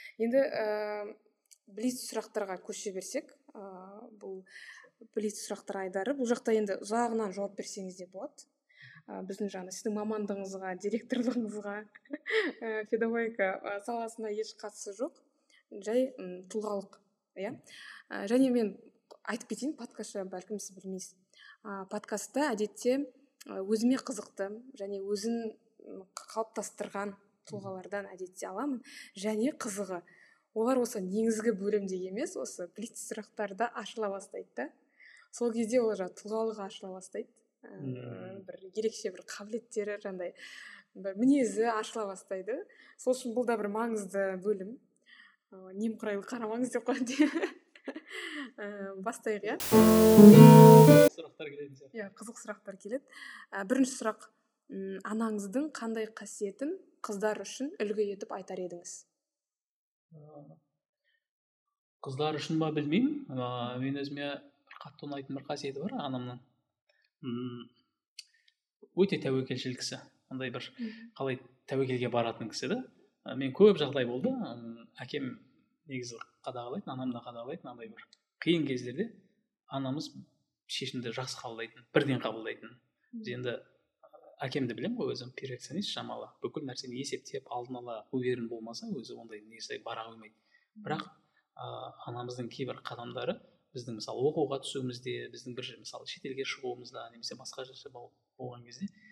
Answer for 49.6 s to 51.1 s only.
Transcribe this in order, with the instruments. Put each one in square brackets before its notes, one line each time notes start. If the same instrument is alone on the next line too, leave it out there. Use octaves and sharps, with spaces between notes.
[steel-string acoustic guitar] F2 A3
[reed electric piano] G#3
[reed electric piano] D#3 [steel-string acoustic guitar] A3 B3 A#4
[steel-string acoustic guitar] D4 B4